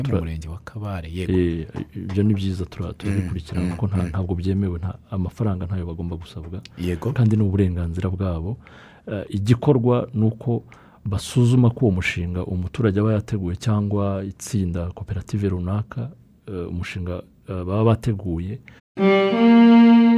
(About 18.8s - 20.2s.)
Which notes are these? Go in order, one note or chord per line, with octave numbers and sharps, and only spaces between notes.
G3
A#3